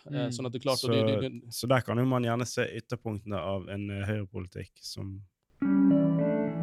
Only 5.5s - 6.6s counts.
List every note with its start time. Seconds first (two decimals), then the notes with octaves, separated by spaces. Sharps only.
5.62 G3 C#4
5.90 E3 D5
6.19 A3 D4
6.47 E3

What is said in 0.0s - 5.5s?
Mm. Sånn at det er klart, så, de, de, de, så der kan jo man gjerne se ytterpunktene av en eh, høyrepolitikk som